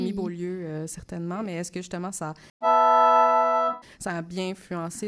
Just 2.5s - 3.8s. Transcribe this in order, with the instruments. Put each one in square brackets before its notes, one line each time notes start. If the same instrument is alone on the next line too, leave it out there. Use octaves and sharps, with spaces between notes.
[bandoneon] B3 E5 [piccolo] A5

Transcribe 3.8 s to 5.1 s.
ça a bien influencé?